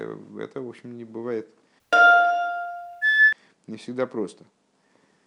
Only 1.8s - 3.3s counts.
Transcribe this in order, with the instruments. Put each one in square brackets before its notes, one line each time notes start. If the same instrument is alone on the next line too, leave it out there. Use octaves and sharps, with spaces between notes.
[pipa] F5
[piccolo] A6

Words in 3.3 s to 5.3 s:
не всегда просто.